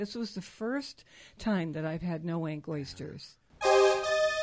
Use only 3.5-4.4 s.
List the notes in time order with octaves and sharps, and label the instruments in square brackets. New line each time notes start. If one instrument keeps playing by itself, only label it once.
[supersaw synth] G4 C5 D#5 G#5
D#5 A6